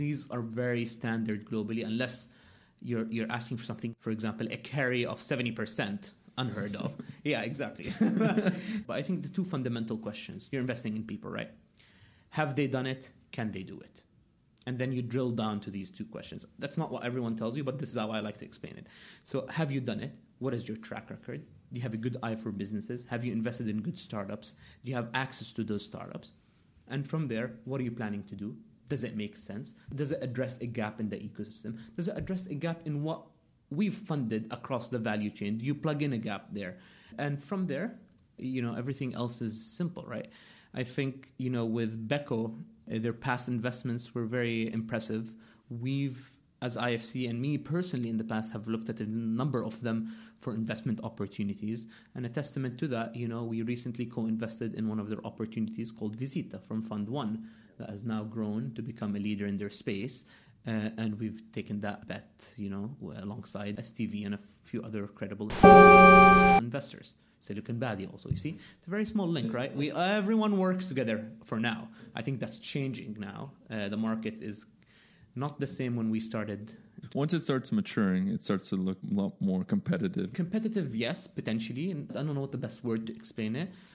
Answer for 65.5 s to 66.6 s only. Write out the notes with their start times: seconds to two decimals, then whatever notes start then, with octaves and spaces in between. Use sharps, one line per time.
65.64 F#3 G4 G#4 G5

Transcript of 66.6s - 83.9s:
investors. Silicon Valley also, you see, it's a very small link, right? We everyone works together for now. I think that's changing now. Uh, the market is not the same when we started. Once it starts maturing, it starts to look a lot more competitive. Competitive, yes, potentially, and I don't know what the best word to explain it,